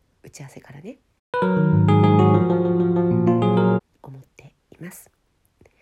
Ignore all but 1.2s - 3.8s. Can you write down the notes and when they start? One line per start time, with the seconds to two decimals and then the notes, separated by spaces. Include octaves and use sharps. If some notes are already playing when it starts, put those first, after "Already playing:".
1.34 B4
1.42 F#3 A#4
1.57 D#3
1.73 G#2
1.88 G#2 G#4
2.04 G#2 G#4
2.19 F#3 F#4
2.34 F3
2.50 F3
2.65 F3
2.80 F3
2.96 F3
3.11 A#2
3.27 A#2 F4
3.42 F#3 G#4
3.57 F#3 A#4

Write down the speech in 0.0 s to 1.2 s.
打ち合わせからね